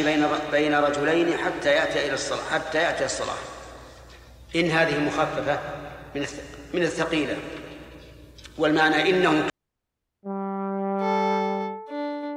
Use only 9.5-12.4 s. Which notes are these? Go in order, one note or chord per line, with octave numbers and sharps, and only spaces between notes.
G3
A4
D4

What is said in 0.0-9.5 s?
بين بين رجلين حتى يأتي إلى الصلاة حتى يأتي الصلاة. إن هذه مخففة من من الثقيلة. والمعنى إنه